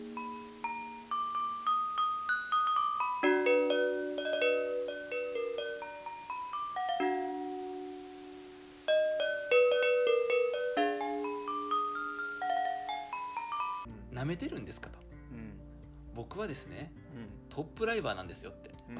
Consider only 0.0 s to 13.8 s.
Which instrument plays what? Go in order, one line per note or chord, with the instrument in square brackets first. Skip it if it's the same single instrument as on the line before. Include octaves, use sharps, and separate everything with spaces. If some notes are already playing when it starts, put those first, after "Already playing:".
Already playing: [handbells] A#3 D#4 G#4
B5
A#5
D6
D6
D#6
D#6
F#6
D#6
D#6
D6
B5
D4 F#4 D5
B4
D5
D5
D#5
D5
B4
D5
B4
A#4
D5
A#5
A#5
B5
D6
F#5
F5
D4 F#4 F#5
D#5
D5
B4
D5
B4
A#4
B4
D5
D4 G#4 F5
G#5
B5
D6
D#6
F6
F6
F#5
F5
F#5
F5
G#5
B5
A#5
D6
B5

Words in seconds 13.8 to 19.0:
うん。なめてるんですかと。うん。僕はですねうん。トップライバーなんですよって、うん。